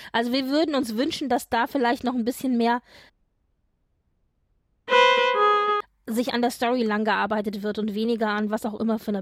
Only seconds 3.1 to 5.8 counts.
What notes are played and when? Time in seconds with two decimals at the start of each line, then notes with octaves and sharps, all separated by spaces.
4.90 B4 C5
5.35 G#4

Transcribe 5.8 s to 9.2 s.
sich an der Story lang gearbeitet wird und weniger an was auch immer für eine